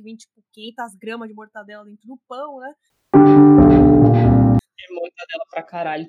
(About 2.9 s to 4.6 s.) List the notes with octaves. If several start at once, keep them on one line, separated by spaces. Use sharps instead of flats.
D3 G4
D3
B1
B1
A#2
C2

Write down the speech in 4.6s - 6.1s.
Tem mortadela pra caralho.